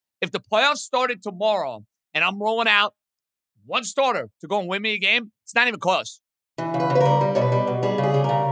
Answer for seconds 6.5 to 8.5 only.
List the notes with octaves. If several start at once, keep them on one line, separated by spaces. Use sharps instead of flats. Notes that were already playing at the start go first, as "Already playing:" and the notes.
E3
C#3
B4
C#3
B4
G3 A#4
G3
B2 C#5
B4
G3
B2
G3 G#4
C#3
G#4
G3
C#3 A#4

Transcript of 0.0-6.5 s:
If the playoffs started tomorrow and I'm rolling out one starter to go and win me a game, it's not even close.